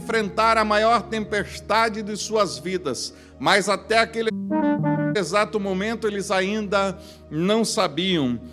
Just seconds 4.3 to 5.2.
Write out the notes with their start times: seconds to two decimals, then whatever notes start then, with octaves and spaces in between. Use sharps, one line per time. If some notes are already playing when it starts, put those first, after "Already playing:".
Already playing: G3
4.51 A3 D#4
4.62 D4
4.79 D#3
4.84 D4
4.97 D4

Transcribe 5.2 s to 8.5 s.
exato momento eles ainda não sabiam.